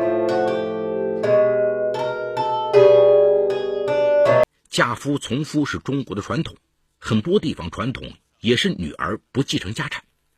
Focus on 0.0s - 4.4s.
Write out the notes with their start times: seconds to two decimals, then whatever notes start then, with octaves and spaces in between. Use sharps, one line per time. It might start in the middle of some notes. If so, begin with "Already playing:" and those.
Already playing: A2 F3 A3
0.29 F#4
0.48 G4
1.23 B2 G#3
1.94 A4
1.99 A#4
2.37 A4
2.74 B2 G3 G#4
3.50 G#4
3.88 D4
4.25 B2 F#3 A3 D#4